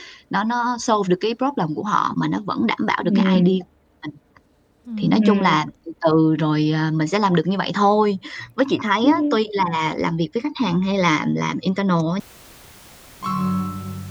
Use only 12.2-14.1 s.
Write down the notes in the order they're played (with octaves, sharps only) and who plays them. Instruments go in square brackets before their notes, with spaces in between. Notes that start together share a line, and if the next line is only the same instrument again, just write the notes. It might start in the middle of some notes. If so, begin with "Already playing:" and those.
[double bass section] G2 D3 F#3 [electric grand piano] C6 C#6 E6